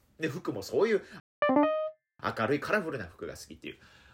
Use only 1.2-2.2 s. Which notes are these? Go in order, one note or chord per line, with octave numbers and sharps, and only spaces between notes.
D5
C4
D4
D#5